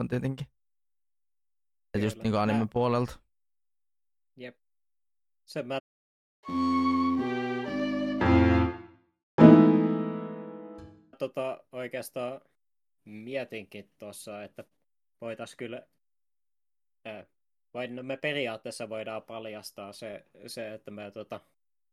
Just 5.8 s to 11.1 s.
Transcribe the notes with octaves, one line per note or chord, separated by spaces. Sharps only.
F2 C#6
B2 G4
G#1 D5
F2 A2 F5
E3 G#3 A3 B3 D#4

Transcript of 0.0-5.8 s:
on tietenkin. Et just niin anime Mä- puolelta. Jep. Se mä